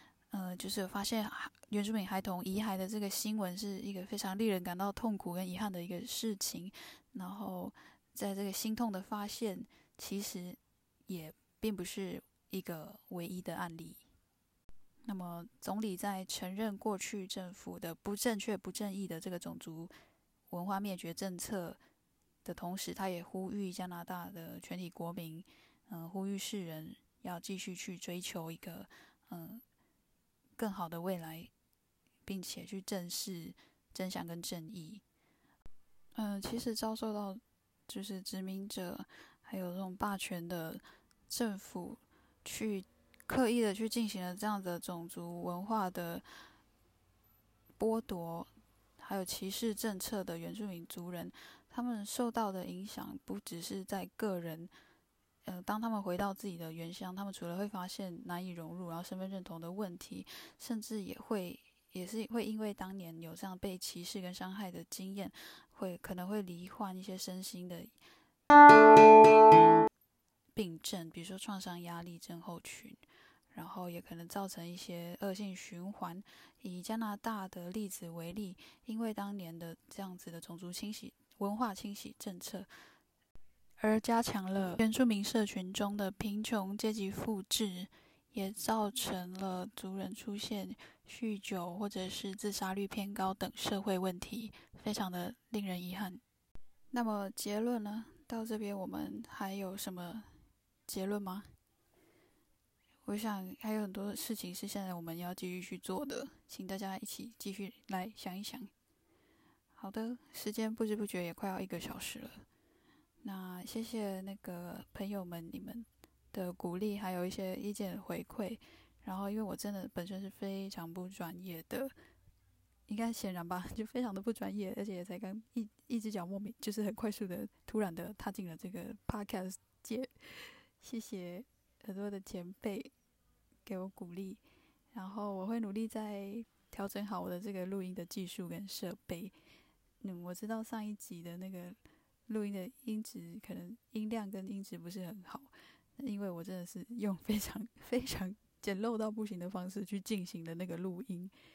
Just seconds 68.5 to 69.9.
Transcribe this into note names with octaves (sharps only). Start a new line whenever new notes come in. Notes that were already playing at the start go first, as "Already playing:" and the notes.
Already playing: D4
A3
A3
A3
E3